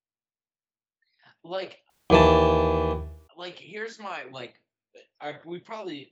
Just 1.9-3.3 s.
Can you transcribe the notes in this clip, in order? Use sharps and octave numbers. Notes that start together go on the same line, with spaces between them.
D#2 E3 A5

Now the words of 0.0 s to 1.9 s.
like